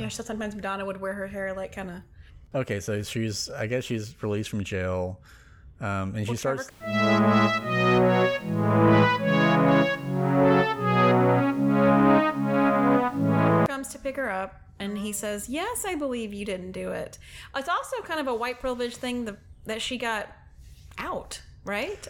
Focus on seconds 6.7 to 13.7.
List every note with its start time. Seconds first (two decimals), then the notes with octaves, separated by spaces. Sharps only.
6.82 A2 G#3 E5
7.22 E5
7.61 B2 F#3 D#5
8.00 C#5
8.41 A2 E3 G#3
8.80 B4
9.19 C#3 E3 G#3 C#5
9.58 C#5
9.98 C#3 F#3
10.36 A4
10.75 B2 F#3 G#4
11.15 C#4
11.54 C#3 G#3 C#4
11.93 D#4
12.33 C#3 G#3 C#4
12.72 B3
13.12 A2 E3 G#3 C#4